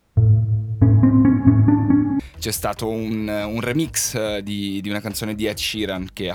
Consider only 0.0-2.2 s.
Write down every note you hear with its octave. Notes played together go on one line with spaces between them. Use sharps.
A2
A2 C#4
C4
C#4
A2 C#4
D4
C#4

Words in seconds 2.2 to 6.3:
C'è stato un, un remix eh, di, di una canzone di Ed Sheeran che ha